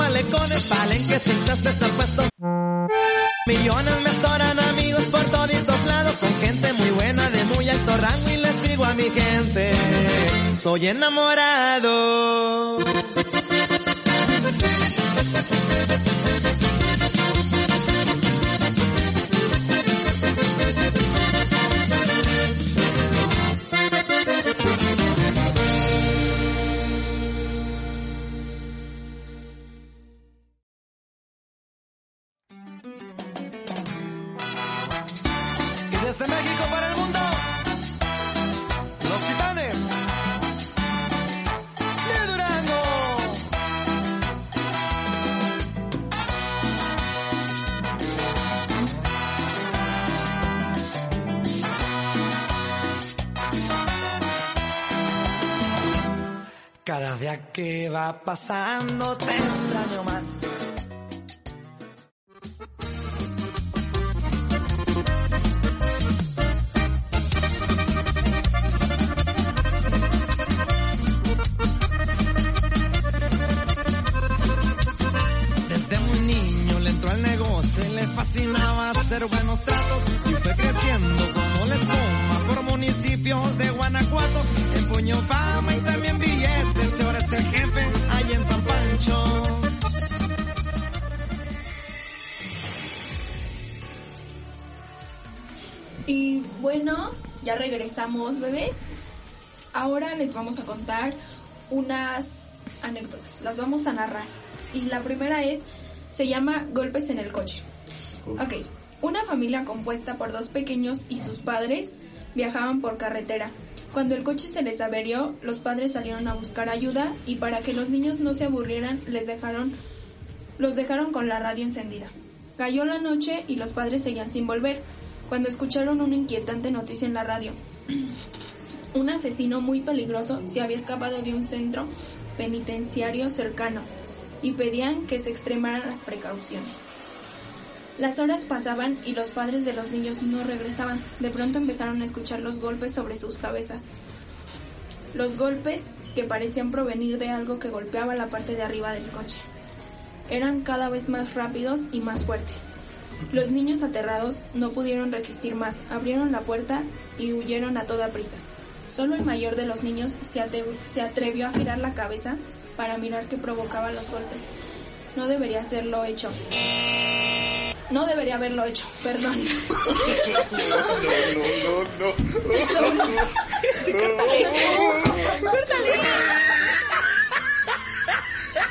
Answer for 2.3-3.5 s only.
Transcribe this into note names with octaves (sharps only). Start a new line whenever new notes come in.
F3
A4 G5 A5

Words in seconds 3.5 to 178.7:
millones, me estoran amigos por toditos lados, son gente muy buena de muy alto rango y les digo a mi gente, soy enamorado. Cada día que va pasando te extraño más. Regresamos, bebés. Ahora les vamos a contar unas anécdotas. Las vamos a narrar. Y la primera es, se llama Golpes en el coche. Ok, una familia compuesta por dos pequeños y sus padres viajaban por carretera. Cuando el coche se les averió, los padres salieron a buscar ayuda y para que los niños no se aburrieran, les dejaron, los dejaron con la radio encendida. Cayó la noche y los padres seguían sin volver, cuando escucharon una inquietante noticia en la radio. Un asesino muy peligroso se había escapado de un centro penitenciario cercano y pedían que se extremaran las precauciones. Las horas pasaban y los padres de los niños no regresaban. De pronto empezaron a escuchar los golpes sobre sus cabezas. Los golpes que parecían provenir de algo que golpeaba la parte de arriba del coche. Eran cada vez más rápidos y más fuertes. Los niños aterrados no pudieron resistir más, abrieron la puerta y huyeron a toda prisa. Solo el mayor de los niños se, atrevió a girar la cabeza para mirar qué provocaba los golpes. No debería haberlo hecho. No debería haberlo hecho, perdón. No